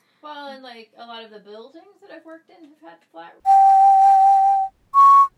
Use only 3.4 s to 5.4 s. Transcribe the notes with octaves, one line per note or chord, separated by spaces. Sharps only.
G5
C#6